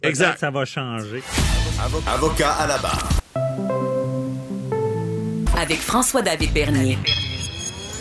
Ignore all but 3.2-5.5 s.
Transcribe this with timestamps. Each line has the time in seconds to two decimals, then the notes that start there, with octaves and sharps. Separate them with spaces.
3.36 C3 E5
3.58 G3
3.70 C5
3.81 C4
4.04 C3
4.27 C3
4.50 G3
4.72 A2 A4
4.95 E3
5.17 A3